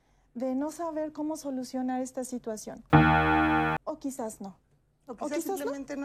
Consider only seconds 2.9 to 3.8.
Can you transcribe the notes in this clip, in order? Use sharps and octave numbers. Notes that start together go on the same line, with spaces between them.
D#2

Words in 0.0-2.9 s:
de no saber cómo solucionar esta situación.